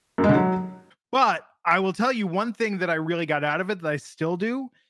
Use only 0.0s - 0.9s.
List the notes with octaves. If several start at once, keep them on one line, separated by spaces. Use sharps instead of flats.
F#2
G#3
D3
F#3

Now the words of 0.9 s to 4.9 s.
But I will tell you one thing that I really got out of it that I still do